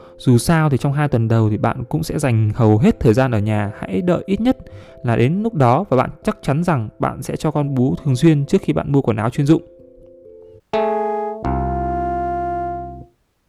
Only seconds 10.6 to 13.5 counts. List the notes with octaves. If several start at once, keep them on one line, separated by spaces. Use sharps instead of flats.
A3 G#4
C2 F4